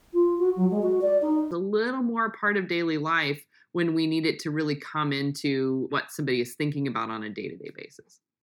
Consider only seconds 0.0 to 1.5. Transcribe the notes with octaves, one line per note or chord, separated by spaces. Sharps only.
F4
F#4
F#3
G#3
F#4
D5
D#4